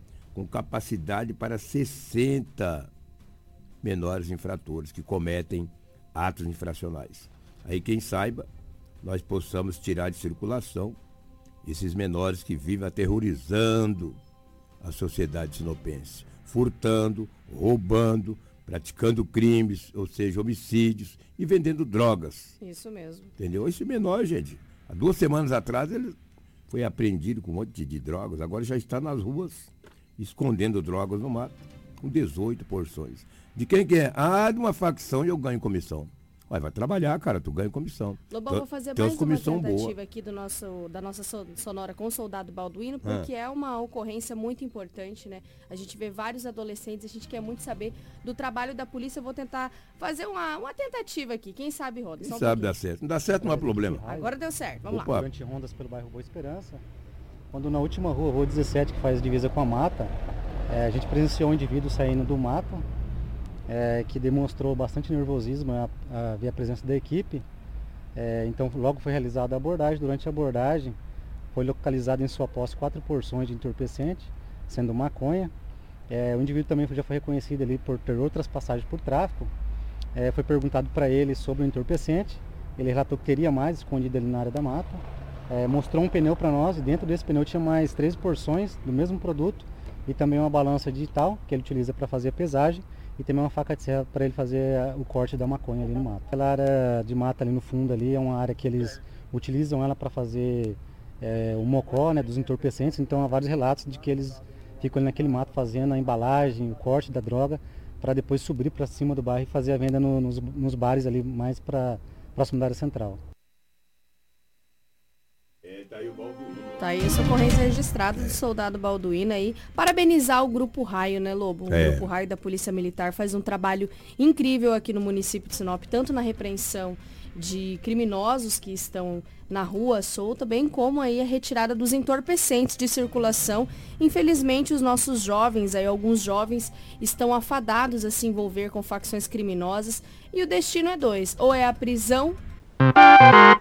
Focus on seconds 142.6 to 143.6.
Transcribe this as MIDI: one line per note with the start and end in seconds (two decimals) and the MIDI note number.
142.80 142.90 48
142.96 143.16 62
142.96 143.16 65
142.96 143.30 79
143.20 143.31 47
143.20 143.31 72
143.33 143.53 56
143.33 143.53 66
143.33 143.53 70
143.33 143.53 84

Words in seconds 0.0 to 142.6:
com capacidade para 60 menores infratores que cometem atos infracionais. Aí quem saiba, nós possamos tirar de circulação esses menores que vivem aterrorizando a sociedade sinopense, furtando, roubando, praticando crimes, ou seja, homicídios e vendendo drogas. Isso mesmo. Entendeu? Esse menor, gente, há duas semanas atrás ele foi apreendido com um monte de, drogas, agora já está nas ruas escondendo drogas no mato, com 18 porções. De quem que é? Ah, de uma facção e eu ganho comissão. Mas vai trabalhar, cara, tu ganha comissão. Lobão, vou fazer tem mais uma tentativa boa. aqui do nosso, da nossa so- sonora com o soldado Balduino, Ah. porque é uma ocorrência muito importante, né? A gente vê vários adolescentes, a gente quer muito saber do trabalho da polícia. Eu vou tentar fazer uma, uma tentativa aqui. Quem sabe roda. Quem um sabe dar certo. Não dá certo, não há problema. Agora deu certo, vamos Opa. lá. Durante rondas pelo bairro Boa Esperança, quando na última rua, rua 17, que faz divisa com a mata, eh, a gente presenciou um indivíduo saindo do mato, eh, que demonstrou bastante nervosismo a, a ver a presença da equipe. Eh, então logo foi realizada a abordagem. Durante a abordagem, foi localizado em sua posse quatro porções de entorpecente, sendo maconha. Eh, o indivíduo também já foi reconhecido ali por ter outras passagens por tráfico. Eh, foi perguntado para ele sobre o entorpecente. Ele relatou que teria mais escondido ali na área da mata. Eh, mostrou um pneu para nós e dentro desse pneu tinha mais três porções do mesmo produto e também uma balança digital que ele utiliza para fazer a pesagem e também uma faca de serra para ele fazer eh, o corte da maconha ali no mato. Aquela área de mata ali no fundo ali é uma área que eles utilizam ela para fazer eh, o mocó né, dos entorpecentes, então há vários relatos de que eles ficam ali naquele mato fazendo a embalagem, o corte da droga para depois subir para cima do bairro e fazer a venda no- nos, nos bares ali mais para próximo da área central. Tá aí essa ocorrência registrada do soldado Balduino aí. Parabenizar o Grupo Raio, né, Lobo? O É. Grupo Raio da Polícia Militar faz um trabalho incrível aqui no município de Sinop, tanto na repreensão de criminosos que estão na rua solta, bem como aí a retirada dos entorpecentes de circulação. Infelizmente, os nossos jovens, aí alguns jovens estão afadados a se envolver com facções criminosas e o destino é dois, ou é a prisão